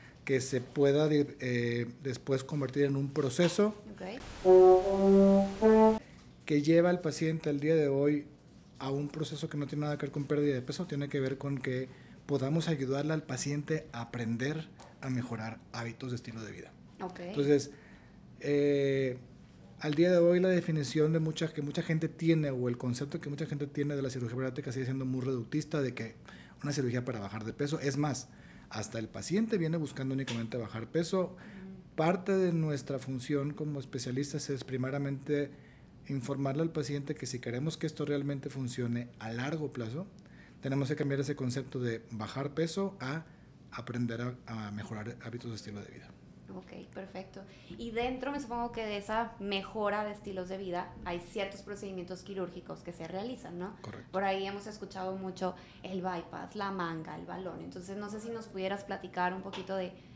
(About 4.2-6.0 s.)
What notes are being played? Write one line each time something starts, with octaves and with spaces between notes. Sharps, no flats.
F#3
G3
A3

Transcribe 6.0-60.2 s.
que lleva al paciente al día de hoy a un proceso que no tiene nada que ver con pérdida de peso, tiene que ver con que podamos ayudarle al paciente a aprender a mejorar hábitos de estilo de vida. Entonces, eh, al día de hoy la definición de mucha, que mucha gente tiene o el concepto que mucha gente tiene de la cirugía bariátrica sigue siendo muy reductista de que una cirugía para bajar de peso, es más, hasta el paciente viene buscando únicamente bajar peso. Parte de nuestra función como especialistas es primeramente informarle al paciente que si queremos que esto realmente funcione a largo plazo, tenemos que cambiar ese concepto de bajar peso a aprender a mejorar hábitos de estilo de vida. Ok, perfecto. Y dentro me supongo que de esa mejora de estilos de vida hay ciertos procedimientos quirúrgicos que se realizan, ¿no? Correcto. Por ahí hemos escuchado mucho el bypass, la manga, el balón. Entonces no sé si nos pudieras platicar un poquito de